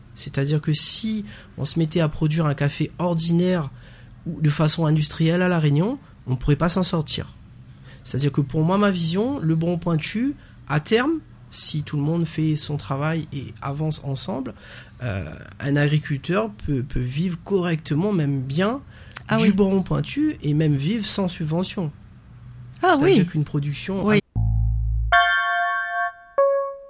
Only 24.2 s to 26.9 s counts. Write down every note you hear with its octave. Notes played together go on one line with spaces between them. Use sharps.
A1
F5 C#6 G6 A6
C#5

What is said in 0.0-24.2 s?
C'est-à-dire que si on se mettait à produire un café ordinaire ou de façon industrielle à La Réunion, on ne pourrait pas s'en sortir. C'est-à-dire que pour moi, ma vision, le bon pointu, à terme, si tout le monde fait son travail et avance ensemble, euh, un agriculteur peut, peut vivre correctement, même bien, Ah du oui. boron pointu et même vivre sans subvention. ah oui. qu'une production Oui.